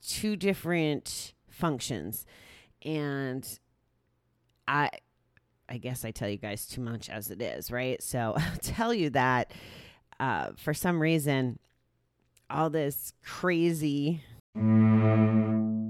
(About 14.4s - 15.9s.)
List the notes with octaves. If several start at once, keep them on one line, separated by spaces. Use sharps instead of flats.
A2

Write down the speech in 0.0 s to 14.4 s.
two different functions. And I, I guess I tell you guys too much as it is, right? So I'll tell you that uh, for some reason, all this crazy,